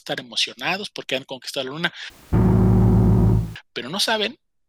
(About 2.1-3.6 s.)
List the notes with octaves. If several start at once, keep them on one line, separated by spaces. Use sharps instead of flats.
A1 A#2 E3 F#3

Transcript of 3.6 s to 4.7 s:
pero no saben